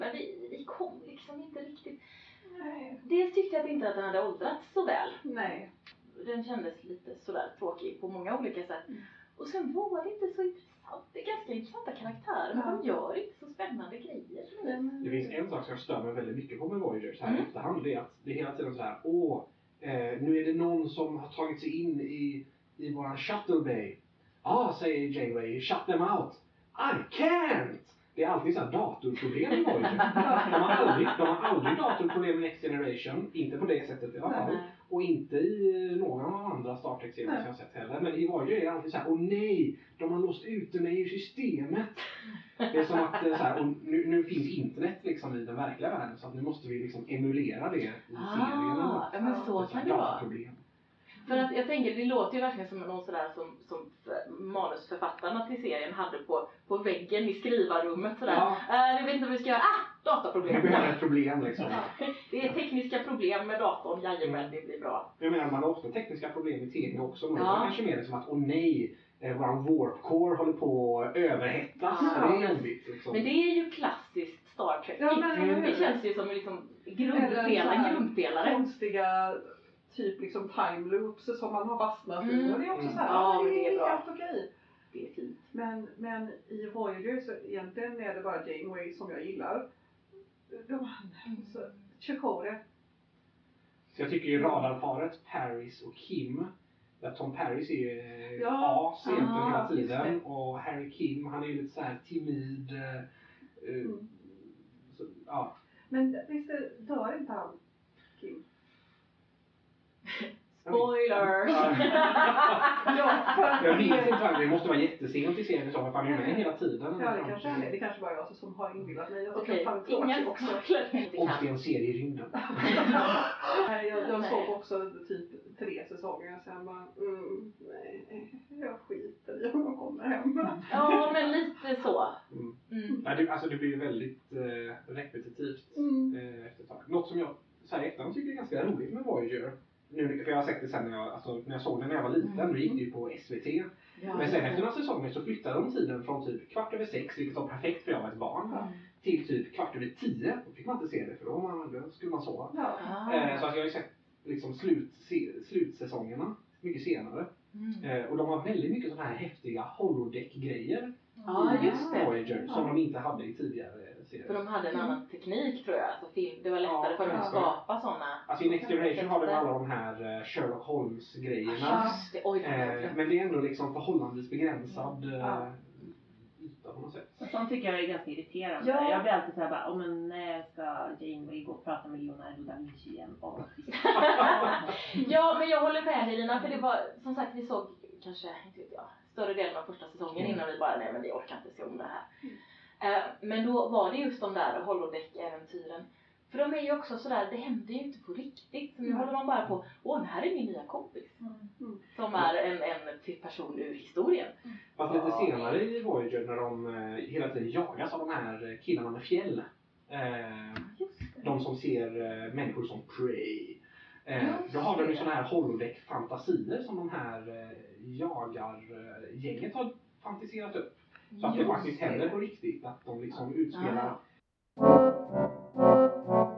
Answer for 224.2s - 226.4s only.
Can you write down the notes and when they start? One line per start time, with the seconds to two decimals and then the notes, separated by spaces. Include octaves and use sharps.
224.59 F#2 D3 F#3 A3 C4
225.08 D2 C3 G3
225.56 B2 F#3 A3 C4
226.05 B2 F#3 A3